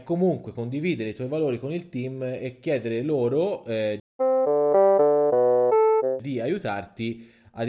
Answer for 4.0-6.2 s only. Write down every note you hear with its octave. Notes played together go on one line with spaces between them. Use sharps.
C4
D3
G3
D3
B2
A4
C3